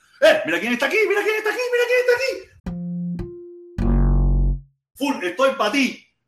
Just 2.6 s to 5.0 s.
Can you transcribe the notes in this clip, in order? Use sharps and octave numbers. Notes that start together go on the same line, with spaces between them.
F3
F4
F#1 F4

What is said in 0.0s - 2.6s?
Eh, mira quién está aquí, mira quién está aquí, mira quién está aquí.